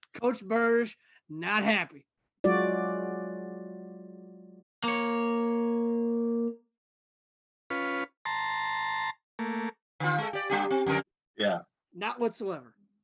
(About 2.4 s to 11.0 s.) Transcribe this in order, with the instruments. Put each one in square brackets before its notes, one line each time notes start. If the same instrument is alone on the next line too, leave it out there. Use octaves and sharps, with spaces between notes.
[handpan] F#3 G#3 F4 F#4 D5
[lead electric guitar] A#3 C#5
[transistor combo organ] C#4 F4 B4
A5 A#5 C6
A3 A#3
[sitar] D3 F4
G#3 A4
G4 D5
G3 D4 G4
C4
F2 D3 A#4